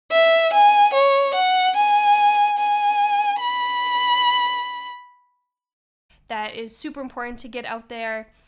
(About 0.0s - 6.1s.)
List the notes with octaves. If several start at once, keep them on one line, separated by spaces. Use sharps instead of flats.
E5
G#5
C#5
F#5
G#5
G#5
B5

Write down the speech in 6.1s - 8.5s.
that is super important to get out there.